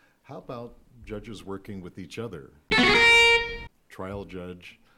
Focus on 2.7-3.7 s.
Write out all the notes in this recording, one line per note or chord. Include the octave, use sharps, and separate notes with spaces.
A4
B3
F#4
G#4
A#4